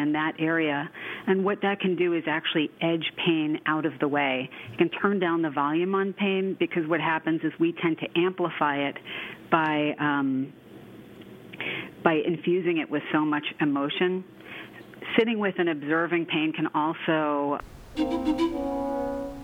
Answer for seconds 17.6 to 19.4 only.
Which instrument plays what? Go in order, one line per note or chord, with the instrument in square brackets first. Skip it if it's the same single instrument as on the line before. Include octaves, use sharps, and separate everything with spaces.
[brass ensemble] A#3 C4 [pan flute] D#4
[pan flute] E4
D#4
E4
[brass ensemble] B3 C#4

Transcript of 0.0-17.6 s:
in that area. And what that can do is actually edge pain out of the way. You can turn down the volume on pain because what happens is we tend to amplify it by um, by infusing it with so much emotion sitting with and observing pain can also,